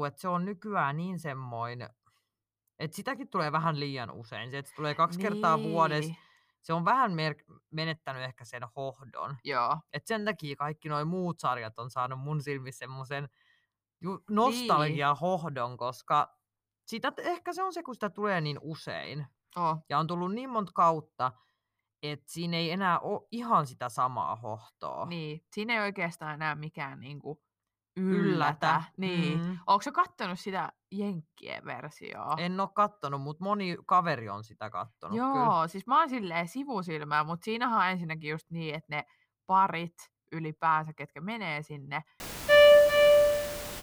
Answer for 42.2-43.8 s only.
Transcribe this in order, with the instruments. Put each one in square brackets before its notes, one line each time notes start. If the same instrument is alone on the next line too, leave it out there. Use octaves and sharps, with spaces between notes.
[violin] D5
D5